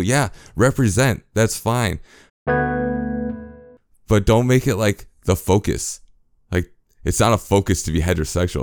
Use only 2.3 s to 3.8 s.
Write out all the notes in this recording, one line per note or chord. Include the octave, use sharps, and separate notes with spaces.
D2 A3 B3 B4 G#6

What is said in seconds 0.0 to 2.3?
Yeah, represent. That's fine,